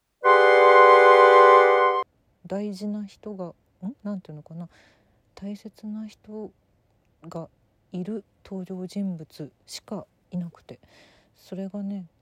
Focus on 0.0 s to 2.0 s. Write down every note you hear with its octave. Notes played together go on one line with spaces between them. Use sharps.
G4 G#4 B4 D5 F#5 C6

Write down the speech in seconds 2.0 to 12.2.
大事な人がん？なんていうのかな。大切な人がいる登場人物しかいなくてそれがね